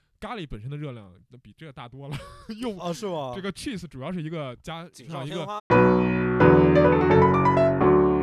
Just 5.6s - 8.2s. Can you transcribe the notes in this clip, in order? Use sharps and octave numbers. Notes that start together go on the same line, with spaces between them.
B1 B2 F#3 B4
E2 D3 F#3 B4
D5
B4
A4
F#4
F#1 F#2 F#3 A4
B5
D6
B5
E5
D2 D3 F#3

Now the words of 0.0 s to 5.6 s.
咖喱本身的热量那比这个大多了，用啊，是吗？这个 cheese 主要是一个加锦上上一个。